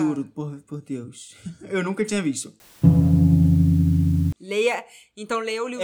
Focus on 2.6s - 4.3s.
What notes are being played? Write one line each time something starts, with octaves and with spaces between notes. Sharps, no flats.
F2 C#3 E3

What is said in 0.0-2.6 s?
Juro, por, por Deus. Eu nunca tinha visto.